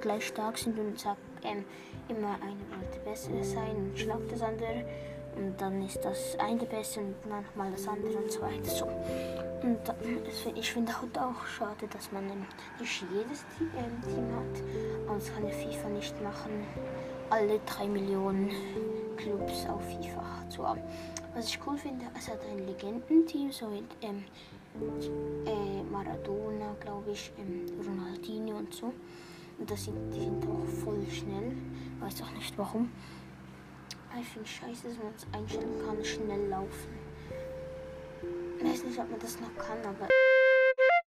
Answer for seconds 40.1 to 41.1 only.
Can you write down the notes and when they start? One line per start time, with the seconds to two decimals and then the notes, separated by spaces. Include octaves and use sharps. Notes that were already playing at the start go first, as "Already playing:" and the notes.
Already playing: C5
40.78 C5
40.89 F5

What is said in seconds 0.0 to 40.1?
gleich stark sind und sagt ähm, immer eine wollte besser sein und schlagt das andere und dann ist das eine besser und manchmal das andere und so weiter so. Und ich finde halt auch schade, dass man nicht jedes Team, äh, Team hat. Und es kann ja FIFA nicht machen, alle drei Millionen Clubs auf FIFA zu haben. Was ich cool finde, es hat ein Legendenteam, so mit ähm, äh, Maradona, glaube ich, ähm, Ronaldinho und so. Und das sind, die sind auch voll schnell. Weiß auch nicht warum. Ich finde scheiße, dass man es einstellen kann, schnell laufen. Ich weiß nicht, ob man das noch kann, aber